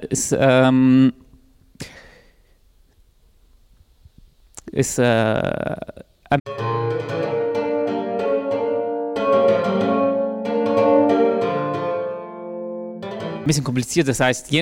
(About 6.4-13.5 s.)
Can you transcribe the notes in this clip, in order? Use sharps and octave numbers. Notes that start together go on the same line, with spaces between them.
C#3
A#2 D3
E3
D3
C#3 E3
A#3 D4
A#3 D4
G3 A#3
A3 C#4
A#3 D4
A3 C#4
G3 A#3
F3 A3
G3 A#3
A3 C#4
A#3 D4
C#4
A#3 D4
G3 A#3
D3 F3
F3 A3
G3
A3
E3 G3